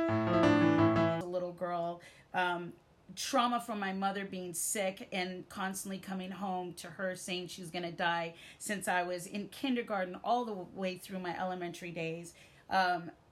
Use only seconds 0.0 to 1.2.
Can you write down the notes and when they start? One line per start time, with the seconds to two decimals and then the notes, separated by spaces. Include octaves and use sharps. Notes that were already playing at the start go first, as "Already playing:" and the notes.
Already playing: E4
0.08 A2
0.27 F3
0.33 E4
0.43 A2 D4
0.61 E3
0.78 A2 E4
0.96 E3 E4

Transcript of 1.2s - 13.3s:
a little girl. Um, trauma from my mother being sick and constantly coming home to her saying she was going to die since I was in kindergarten all the way through my elementary days. Um,